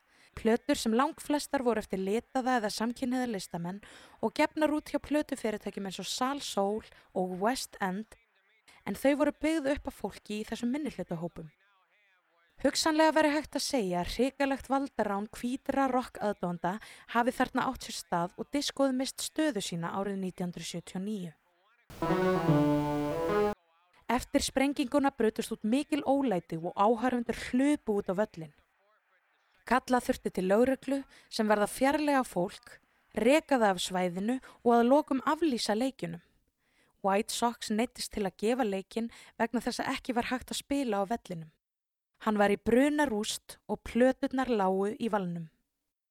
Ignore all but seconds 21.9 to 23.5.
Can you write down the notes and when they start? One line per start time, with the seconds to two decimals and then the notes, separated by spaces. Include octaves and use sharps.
22.02 E3
22.10 F#3
22.22 F#3
22.35 E3
22.47 D3
23.11 E3
23.29 G#3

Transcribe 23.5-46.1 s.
Eftir sprenginguna brutust út mikil ólæti og áhörfundur hlupu út á völlin. Kalla þurfti til lögreglu sem verða fjarlæga fólk, rekaða af svæðinu og að lokum aflýsa leikunum. White Sox neittist til að gefa leikin vegna þess að ekki var hægt að spila á vellinum. Hann var í brunarúst og plöturnar lágu í valnum.